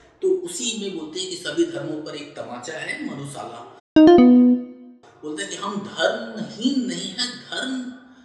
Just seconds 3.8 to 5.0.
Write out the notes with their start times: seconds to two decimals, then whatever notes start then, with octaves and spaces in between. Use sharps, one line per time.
3.96 D#4
4.07 F4
4.18 B3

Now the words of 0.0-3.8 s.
तो उसी में बोलते हैं कि सभी धर्मों पर एक तमाचा है मधुशाला